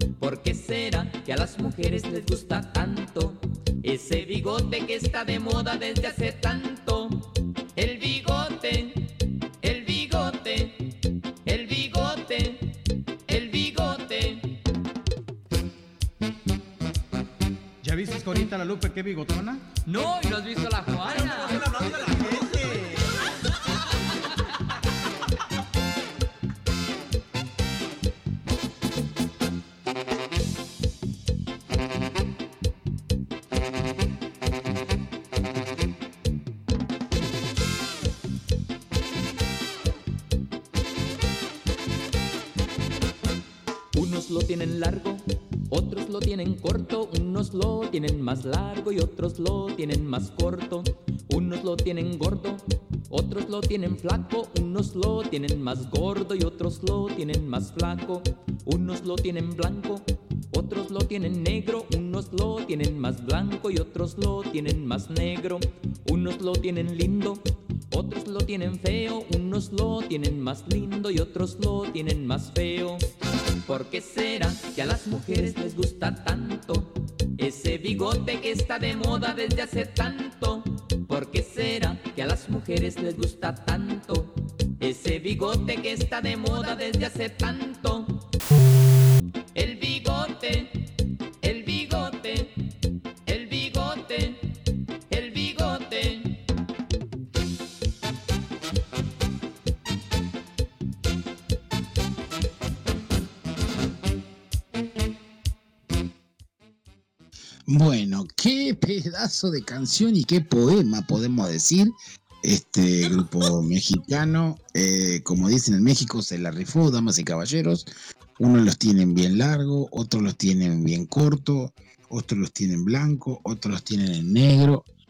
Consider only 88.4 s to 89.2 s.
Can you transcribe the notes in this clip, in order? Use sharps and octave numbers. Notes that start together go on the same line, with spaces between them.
D3
C3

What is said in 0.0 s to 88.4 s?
¿Por qué será que a las mujeres les gusta tanto ese bigote que está de moda desde hace tanto? El bigote, ¿Ya viste ahorita la Lupe qué bigotona? No, ¿y no has visto a la Juana? hablando de la gente. Unos lo tienen largo, otros lo tienen corto, unos lo tienen más largo y otros lo tienen más corto. Unos lo tienen gordo, otros lo tienen flaco, unos lo tienen más gordo y otros lo tienen más flaco. Unos lo tienen blanco, otros lo tienen negro, unos lo tienen más blanco y otros lo tienen más negro. Unos lo tienen lindo, otros lo tienen feo, unos lo tienen más lindo y otros lo tienen más feo. ¿Por qué será que a las mujeres les gusta tanto ese bigote que está de moda desde hace tanto? ¿Por qué será que a las mujeres les gusta tanto ese bigote que está de moda desde hace tanto?